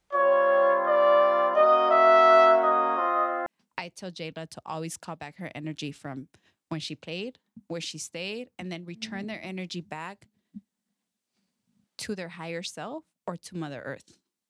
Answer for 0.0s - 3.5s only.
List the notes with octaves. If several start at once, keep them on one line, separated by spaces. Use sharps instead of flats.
G3 C4 F4 C#5
D5
A#3 C#4 F#4 D#5
E5
D#5
C4 F4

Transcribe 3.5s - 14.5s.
I tell Jayla to always call back her energy from when she played, where she stayed, and then return mm-hmm. their energy back to their higher self or to Mother Earth.